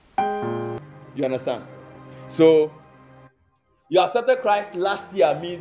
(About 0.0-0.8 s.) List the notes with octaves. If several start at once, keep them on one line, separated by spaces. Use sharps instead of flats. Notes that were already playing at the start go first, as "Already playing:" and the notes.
G#3 G5
A#2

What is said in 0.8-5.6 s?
You understand? So, you accepted Christ last year means